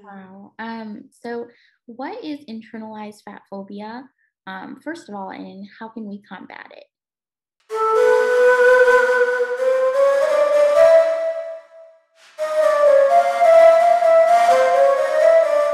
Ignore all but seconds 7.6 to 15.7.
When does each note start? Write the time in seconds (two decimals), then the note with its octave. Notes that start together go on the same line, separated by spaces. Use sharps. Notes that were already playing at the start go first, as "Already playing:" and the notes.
7.71 A4
7.95 B4
9.58 C5
9.94 C#5
10.21 D#5
10.28 D5
10.52 D5
10.75 E5
12.39 D#5
12.63 D5
12.85 C#5
13.10 F5
13.44 E5
13.80 F5
14.03 E5
14.26 F5
14.50 C5
14.73 C#5
14.97 D#5
15.20 E5
15.42 D5